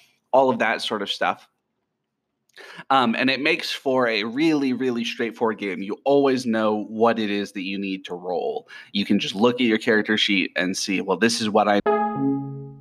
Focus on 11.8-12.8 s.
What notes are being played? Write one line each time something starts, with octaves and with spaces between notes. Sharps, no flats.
A3 G#4
C#3